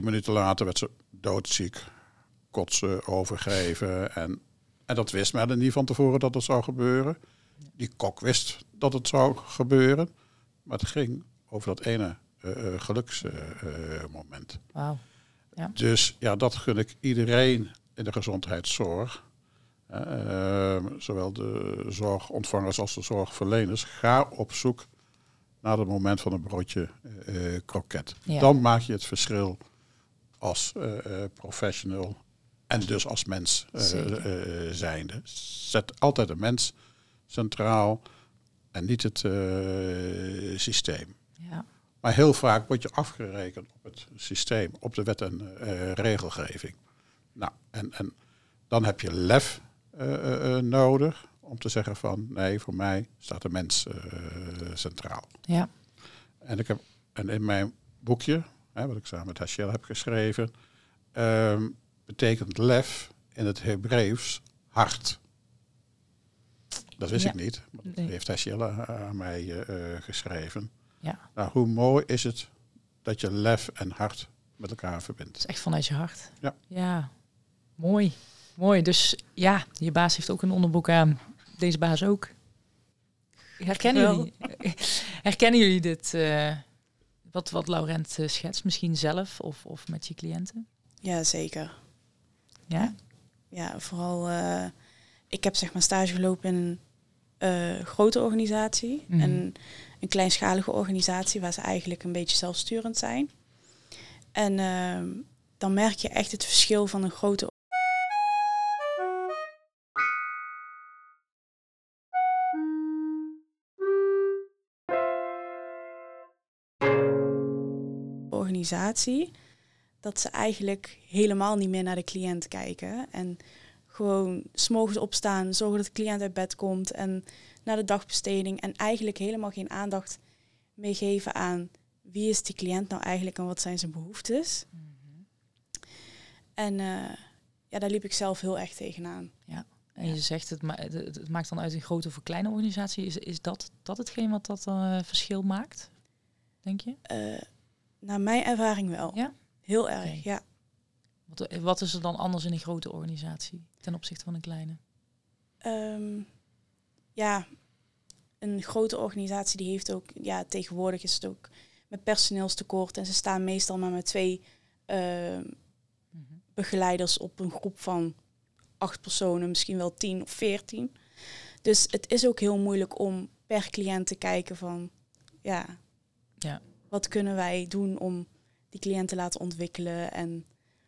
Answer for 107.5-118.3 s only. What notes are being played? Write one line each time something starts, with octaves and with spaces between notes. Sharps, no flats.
F#5
G#5
D5
F#4
D#5
D#6 F6 F#6 B6 C#7 D#7
F#5
D#4
G4
F4 C5 E5
A#2 C#3 A#3 C5